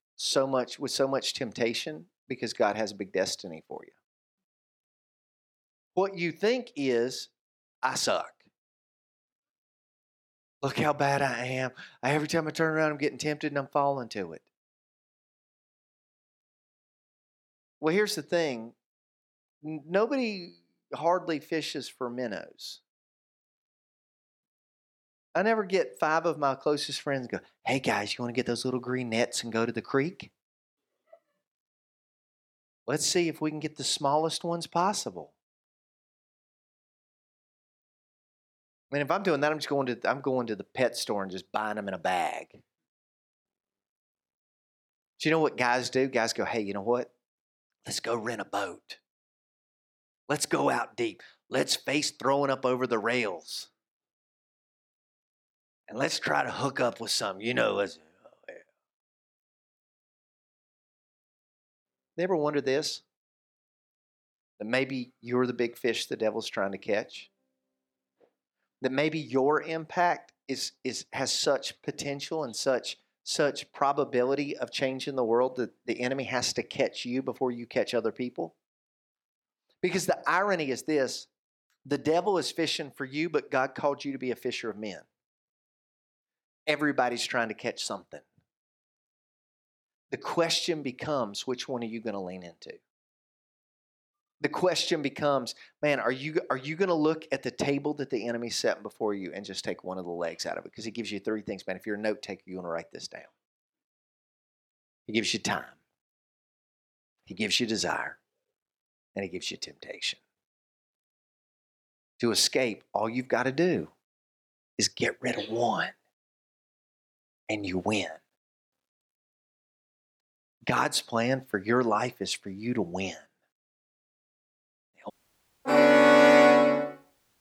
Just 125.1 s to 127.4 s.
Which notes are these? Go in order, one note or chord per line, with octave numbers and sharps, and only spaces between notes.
D3 B3 C#4 D4 F#4 F#5